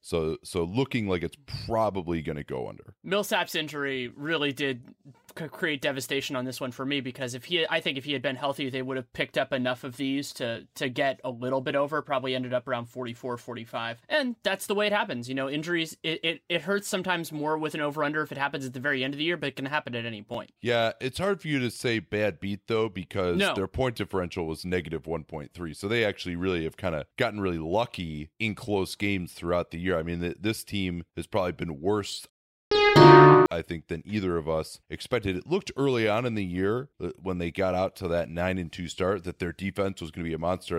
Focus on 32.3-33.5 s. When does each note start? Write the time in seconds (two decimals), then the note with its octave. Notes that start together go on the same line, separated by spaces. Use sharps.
32.71 G#4
32.96 D3 D#4 F4 F#4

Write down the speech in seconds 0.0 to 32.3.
So so looking like it's probably going to go under. Millsap's injury really did create devastation on this one for me because if he I think if he had been healthy they would have picked up enough of these to to get a little bit over probably ended up around 44 45 and that's the way it happens you know injuries it, it, it hurts sometimes more with an over under if it happens at the very end of the year but it can happen at any point yeah it's hard for you to say bad beat though because no. their point differential was negative 1.3 so they actually really have kind of gotten really lucky in close games throughout the year I mean this team has probably been worse